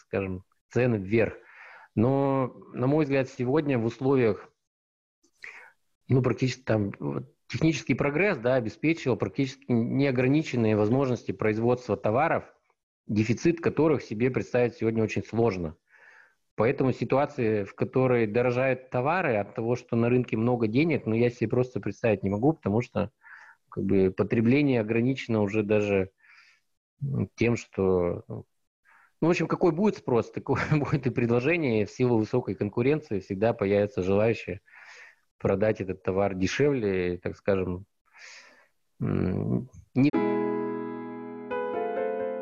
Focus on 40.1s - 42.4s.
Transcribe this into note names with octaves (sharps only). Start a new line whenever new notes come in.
B2 G#3 E4 G#4
G#4 B4
F4 A4
A4 C5
A4 C5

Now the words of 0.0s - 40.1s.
скажем, цены вверх. Но, на мой взгляд, сегодня в условиях, ну, практически там технический прогресс, да, обеспечил практически неограниченные возможности производства товаров, дефицит которых себе представить сегодня очень сложно. Поэтому ситуации, в которой дорожают товары от того, что на рынке много денег, ну, я себе просто представить не могу, потому что как бы, потребление ограничено уже даже тем, что... Ну, в общем, какой будет спрос, такое будет и предложение. В силу высокой конкуренции всегда появятся желающие продать этот товар дешевле, так скажем, не